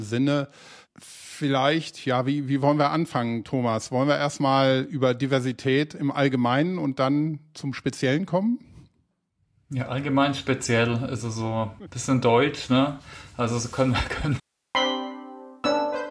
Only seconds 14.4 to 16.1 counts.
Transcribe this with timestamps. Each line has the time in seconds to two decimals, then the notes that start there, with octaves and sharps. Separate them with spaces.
14.75 C4 D4 G4 B5 C6
15.64 B3 C#4 D4 E6
15.92 B4 C5 G6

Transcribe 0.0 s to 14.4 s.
Sinne. Vielleicht, ja, wie, wie wollen wir anfangen, Thomas? Wollen wir erstmal über Diversität im Allgemeinen und dann zum Speziellen kommen? Ja, allgemein speziell, also so ein bisschen deutsch, ne? Also so können wir, können